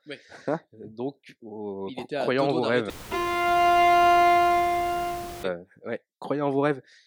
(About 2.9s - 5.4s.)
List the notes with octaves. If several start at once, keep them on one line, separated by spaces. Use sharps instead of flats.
F4 F5